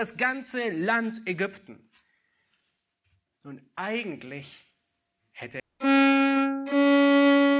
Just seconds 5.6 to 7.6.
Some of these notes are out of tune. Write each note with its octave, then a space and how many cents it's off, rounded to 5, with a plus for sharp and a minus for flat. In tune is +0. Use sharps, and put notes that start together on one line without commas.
C#4 -20
C#4 +25